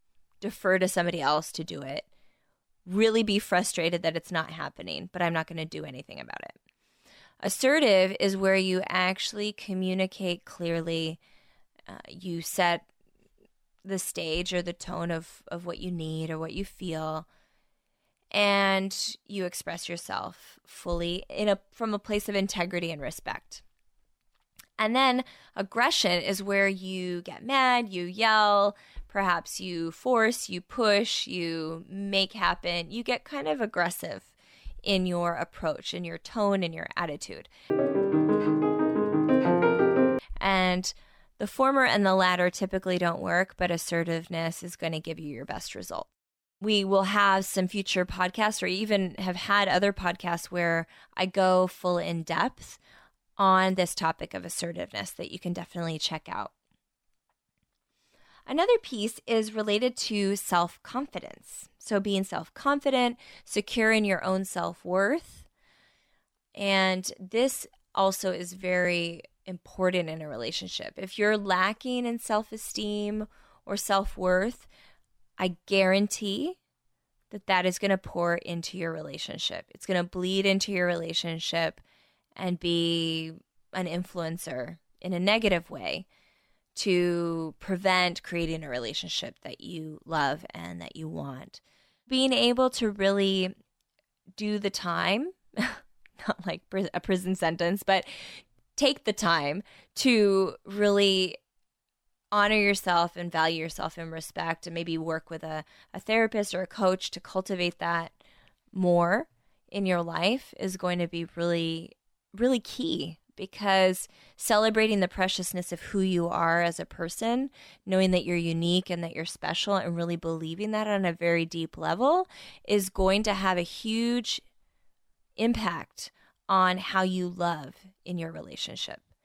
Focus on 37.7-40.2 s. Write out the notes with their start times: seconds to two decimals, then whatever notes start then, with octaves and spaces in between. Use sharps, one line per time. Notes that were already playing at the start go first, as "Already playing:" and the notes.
Already playing: D#3 G4
37.79 C#4
37.95 G3
38.12 D#3
38.29 G#3
38.45 D#3
38.62 G#4
38.79 D#4
38.95 G#3
39.12 D#3
39.29 C4
39.45 F3
39.62 A#4
39.79 G4
39.96 C4